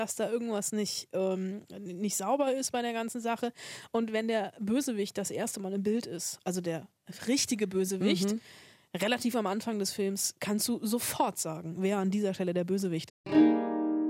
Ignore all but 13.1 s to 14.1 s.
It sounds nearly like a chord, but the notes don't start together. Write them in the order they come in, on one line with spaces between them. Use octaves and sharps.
G3 G#4 D#4 A#3